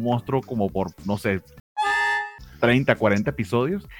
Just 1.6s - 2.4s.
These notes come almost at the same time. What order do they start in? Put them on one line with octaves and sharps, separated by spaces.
A5 G#4 A#5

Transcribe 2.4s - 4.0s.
30, 40 episodios.